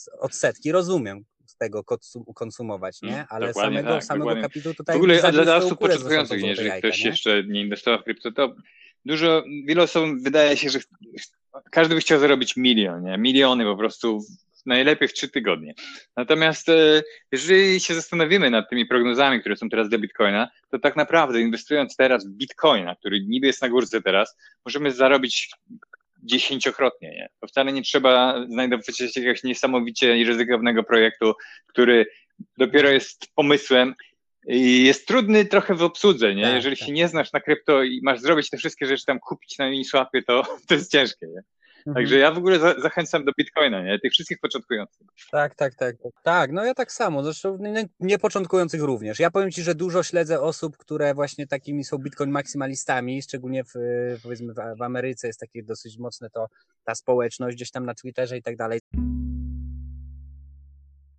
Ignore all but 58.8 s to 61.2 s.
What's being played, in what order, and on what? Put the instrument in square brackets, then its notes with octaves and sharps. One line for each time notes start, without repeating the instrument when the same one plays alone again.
[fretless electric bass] C#2 B3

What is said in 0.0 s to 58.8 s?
odsetki, rozumiem, z tego konsumować, nie? Mm, Ale dokładnie samego, tak, samego kapitału tutaj... W ogóle dla osób początkujących, jeżeli ktoś nie? jeszcze nie inwestował w krypto, to dużo, wiele osób wydaje się, że każdy by chciał zarobić milion, nie? Miliony po prostu najlepiej w trzy tygodnie. Natomiast e, jeżeli się zastanowimy nad tymi prognozami, które są teraz dla Bitcoina, to tak naprawdę inwestując teraz w Bitcoina, który niby jest na górce teraz, możemy zarobić dziesięciokrotnie. Nie? To wcale nie trzeba znajdować jakiegoś niesamowicie ryzykownego projektu, który dopiero jest pomysłem i jest trudny trochę w obsłudze, nie? Tak, Jeżeli tak. się nie znasz na krypto i masz zrobić te wszystkie rzeczy tam, kupić na Uniswapie, to, to jest ciężkie, nie? Mhm. Także ja w ogóle za, zachęcam do Bitcoina, nie? Tych wszystkich początkujących. Tak, tak, tak. Tak, no ja tak samo, zresztą niepoczątkujących również. Ja powiem Ci, że dużo śledzę osób, które właśnie takimi są Bitcoin maksymalistami, szczególnie w, powiedzmy w, Ameryce jest takie dosyć mocne to ta społeczność, gdzieś tam na Twitterze i tak dalej.